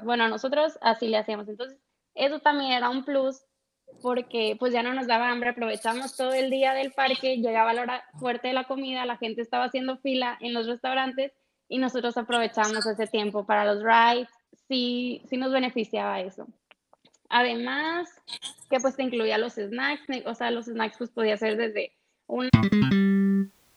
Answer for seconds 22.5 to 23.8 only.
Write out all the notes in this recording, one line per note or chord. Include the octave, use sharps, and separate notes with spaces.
A2
G3
G#3
C3
G3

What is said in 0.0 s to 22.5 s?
Bueno, nosotros así le hacíamos. Entonces, eso también era un plus porque pues ya no nos daba hambre, aprovechamos todo el día del parque, llegaba la hora fuerte de la comida, la gente estaba haciendo fila en los restaurantes y nosotros aprovechamos ese tiempo para los rides, sí, sí nos beneficiaba eso. Además, que pues te incluía los snacks, o sea, los snacks pues podía ser desde un